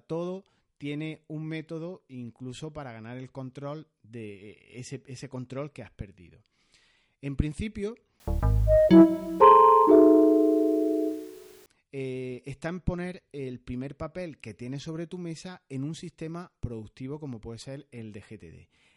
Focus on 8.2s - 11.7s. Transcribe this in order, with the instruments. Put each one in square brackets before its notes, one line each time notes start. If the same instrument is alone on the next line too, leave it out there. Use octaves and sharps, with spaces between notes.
[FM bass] D1
G#1
[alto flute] D#5
[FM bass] F#3 [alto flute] E4
[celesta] G#4 A4 C5 A5 A#5 C6
D#4 F#4 G#4 A4 E5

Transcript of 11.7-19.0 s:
eh, está en poner el primer papel que tienes sobre tu mesa en un sistema productivo como puede ser el de GTD